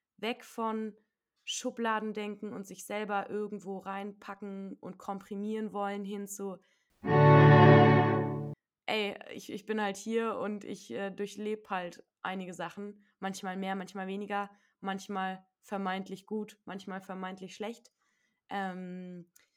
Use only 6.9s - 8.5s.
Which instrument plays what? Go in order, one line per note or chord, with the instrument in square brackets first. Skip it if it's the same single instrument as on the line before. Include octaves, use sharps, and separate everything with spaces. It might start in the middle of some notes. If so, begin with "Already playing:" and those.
[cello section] A2 D3 C#4 F#4